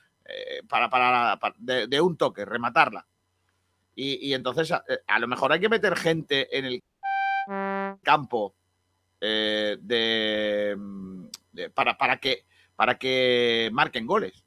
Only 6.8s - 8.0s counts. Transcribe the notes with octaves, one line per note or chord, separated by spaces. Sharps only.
G5
G3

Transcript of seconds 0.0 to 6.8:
eh, para, para, para- de, de un toque, rematarla. Y, y entonces a, a lo mejor hay que meter gente en el